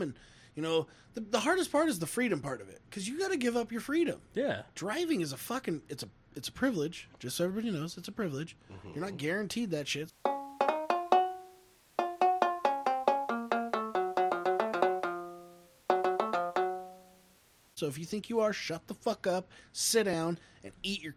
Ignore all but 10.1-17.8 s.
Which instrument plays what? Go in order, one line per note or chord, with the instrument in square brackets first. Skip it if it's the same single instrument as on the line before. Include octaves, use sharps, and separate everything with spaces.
[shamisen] C#4
C#4
D#4
F4
F#4
F4
F#4
F4
C#4
C4
C#4
A#3
A#3
A3
F#3
F#3
F3
F#3
A3
F3
F#3
F3
F#3
F#3
A3
F3
F#3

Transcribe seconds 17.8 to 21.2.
So if you think you are, shut the fuck up, sit down, and eat your